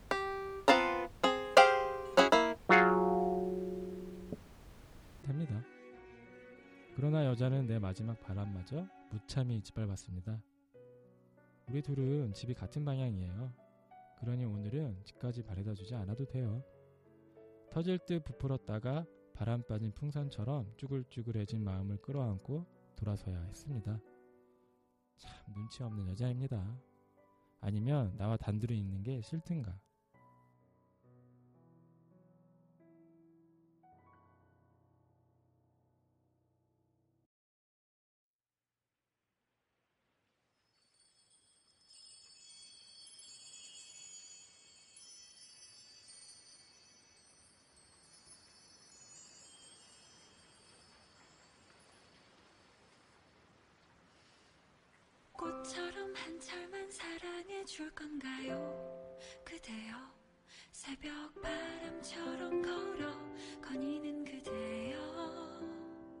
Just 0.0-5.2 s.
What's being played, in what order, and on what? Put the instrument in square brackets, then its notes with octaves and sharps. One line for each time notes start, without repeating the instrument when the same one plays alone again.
[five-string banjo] G4
B3 C4 F4 A5 A#5
C4 G#4
G4 G#4 C5 F5 G5
C#4 E4 F#4 G#4
A#3 E4
[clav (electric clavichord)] F#3 F4 F#4 G#4 F5 F#5